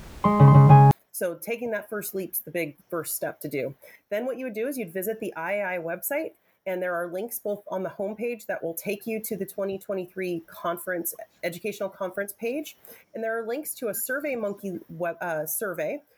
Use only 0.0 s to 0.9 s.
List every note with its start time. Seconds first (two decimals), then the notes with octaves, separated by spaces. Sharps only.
0.24 G#3 C6
0.39 C#3
0.48 C6
0.54 C#3
0.69 C#3 G#5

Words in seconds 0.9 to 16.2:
So taking that first leap is the big first step to do. Then what you would do is you'd visit the IAI website and there are links both on the homepage that will take you to the 2023 conference, educational conference page. And there are links to a SurveyMonkey web, uh, survey